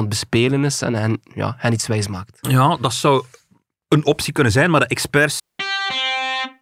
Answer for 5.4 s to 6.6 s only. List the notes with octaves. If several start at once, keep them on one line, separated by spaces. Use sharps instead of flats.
G4
C4